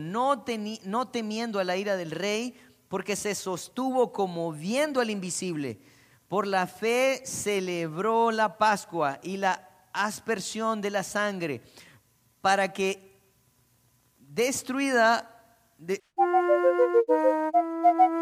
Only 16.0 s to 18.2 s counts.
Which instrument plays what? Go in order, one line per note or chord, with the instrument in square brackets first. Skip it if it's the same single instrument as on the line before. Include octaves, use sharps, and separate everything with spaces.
[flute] F4 [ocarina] G5
[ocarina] F#5
D5
C5
B4
A#4
[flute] D#4 [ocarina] B4
[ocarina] C5
[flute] E4 [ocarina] F5
[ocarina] F5
F#5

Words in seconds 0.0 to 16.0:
no, no temiendo a la ira del rey, porque se sostuvo como viendo al invisible por la fe celebró la Pascua y la aspersión de la sangre para que destruida,